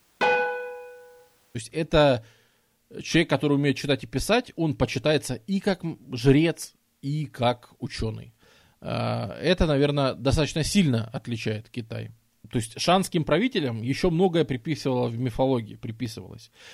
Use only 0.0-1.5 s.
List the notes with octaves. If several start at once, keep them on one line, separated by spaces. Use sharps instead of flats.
B4 G#5